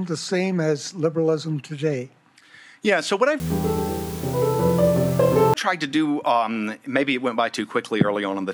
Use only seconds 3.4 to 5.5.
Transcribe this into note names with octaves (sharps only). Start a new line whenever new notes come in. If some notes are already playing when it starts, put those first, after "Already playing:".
Already playing: E2
G2 G4
A4
G4
E3
C3 G4
B4
A4
F2 B4
D5
C3 D5
C5
C3 A4